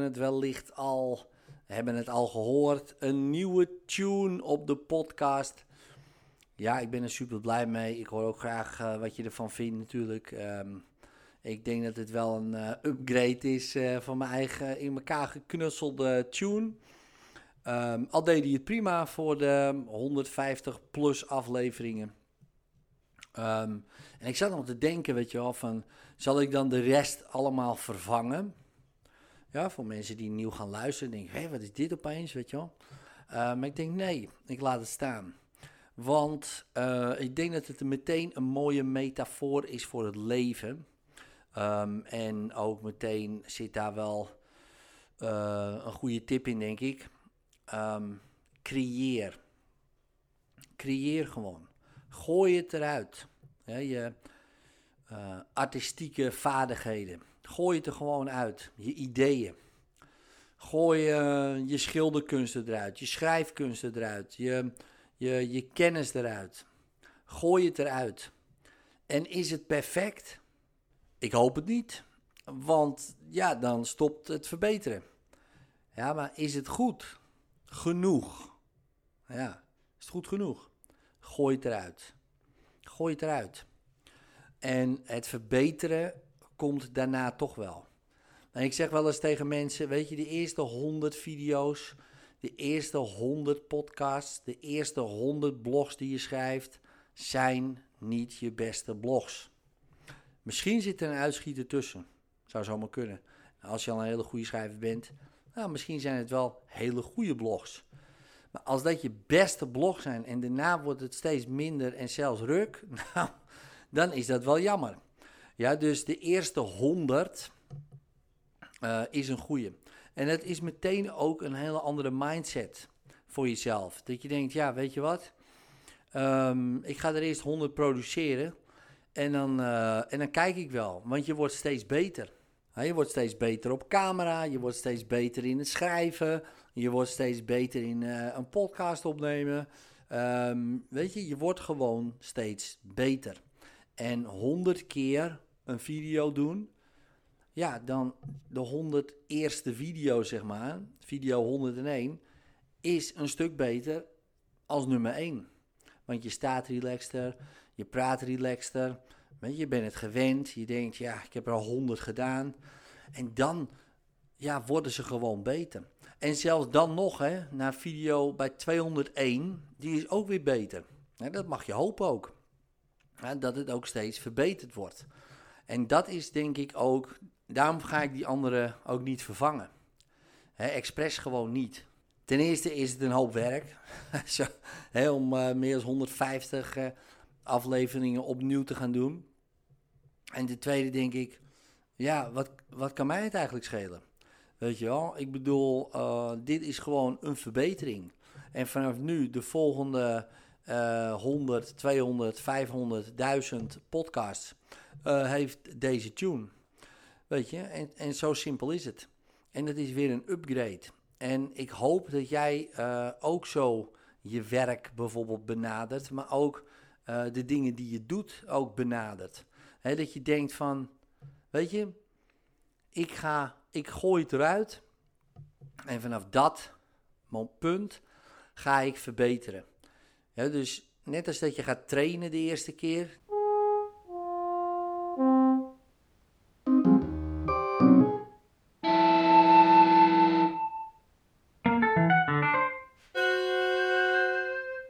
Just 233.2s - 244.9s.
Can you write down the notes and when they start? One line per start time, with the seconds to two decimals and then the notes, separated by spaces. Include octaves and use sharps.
233.31 G#4
234.07 F4
235.18 C4
236.67 C4 D#4
236.85 F3 G3 G#3 C4
237.02 D#2
237.48 G4 C5 D5 D6
237.80 B2 F#3 C4 C#4 D#4
238.00 G#4
238.84 F3 E4 A5
241.66 A#3
241.82 A4
241.96 E3
242.10 F#5
242.28 D3
242.42 D4
242.54 C5
243.15 F#4 C5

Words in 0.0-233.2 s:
het wellicht al, hebben het al gehoord. Een nieuwe tune op de podcast. Ja, ik ben er super blij mee. Ik hoor ook graag eh, wat je ervan vindt natuurlijk. Ehm, ik denk dat het wel een eh, upgrade is van mijn eigen in elkaar geknutselde tune. Ehm, al deed hij het prima voor de 150 plus afleveringen. Ehm, en ik zat nog te denken, weet je wel, van zal ik dan de rest allemaal vervangen? Ja, voor mensen die nieuw gaan luisteren, denken, hé, wat is dit opeens, weet je wel? Eh, maar ik denk, nee, ik laat het staan. Want eh, ik denk dat het meteen een mooie metafoor is voor het leven. Ehm, en ook meteen zit daar wel eh, een goede tip in, denk ik. Ehm, creëer. Creëer gewoon. Gooi het eruit. Je eh, artistieke vaardigheden. Gooi het er gewoon uit. Je ideeën. Gooi eh, je schilderkunsten eruit. Je schrijfkunsten eruit. Je, je, je kennis eruit. Gooi het eruit. En is het perfect? Ik hoop het niet. Want ja, dan stopt het verbeteren. Ja, maar is het goed? Genoeg? Ja, is het goed genoeg? Gooi het eruit. Gooi het eruit. En het verbeteren komt daarna toch wel. En ik zeg wel eens tegen mensen, weet je, de eerste 100 video's, de eerste 100 podcasts, de eerste 100 blogs die je schrijft, zijn niet je beste blogs. Misschien zit er een uitschieter tussen. Zou zomaar kunnen. Als je al een hele goede schrijver bent, nou, misschien zijn het wel hele goede blogs. Maar als dat je beste blog zijn en daarna wordt het steeds minder en zelfs ruk, nou, dan is dat wel jammer. Ja, dus de eerste 100 eh, is een goede. En het is meteen ook een hele andere mindset voor jezelf. Dat je denkt, ja, weet je wat? Ehm, ik ga er eerst 100 produceren en dan, eh, en dan kijk ik wel. Want je wordt steeds beter. Je wordt steeds beter op camera, je wordt steeds beter in het schrijven, je wordt steeds beter in eh, een podcast opnemen. Ehm, weet je, je wordt gewoon steeds beter. En 100 keer een video doen, ja, dan de 100 eerste video, zeg maar, video 101, is een stuk beter als nummer 1. Want je staat relaxter, je praat relaxter, weet je, bent het gewend, je denkt, ja, ik heb er al 100 gedaan. En dan ja, worden ze gewoon beter. En zelfs dan nog, hè, na video bij 201, die is ook weer beter. Hè, dat mag je hopen ook. Dat het ook steeds verbeterd wordt. En dat is denk ik ook, daarom ga ik die andere ook niet vervangen. Hè, expres gewoon niet. Ten eerste is het een hoop werk. Zo, om uh, meer dan 150 uh, afleveringen opnieuw te gaan doen. En ten tweede denk ik, ja, wat, wat kan mij het eigenlijk schelen? Weet je wel, ik bedoel, uh, dit is gewoon een verbetering. En vanaf nu, de volgende uh, 100, 200, 500, 1000 podcasts, uh, heeft deze tune. Weet je, en, en zo simpel is het. En het is weer een upgrade. En ik hoop dat jij uh, ook zo je werk bijvoorbeeld benadert, maar ook uh, de dingen die je doet ook benadert. Dat je denkt van, weet je, ik, ga, ik gooi het eruit en vanaf dat punt ga ik verbeteren. Dus net als dat je gaat trainen de eerste keer,